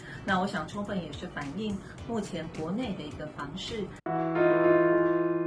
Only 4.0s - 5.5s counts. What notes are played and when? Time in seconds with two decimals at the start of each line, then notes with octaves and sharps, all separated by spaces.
4.06 E3 E4 F#4
4.35 D#4 F4
4.50 E3
4.64 D#4 F4
4.93 E3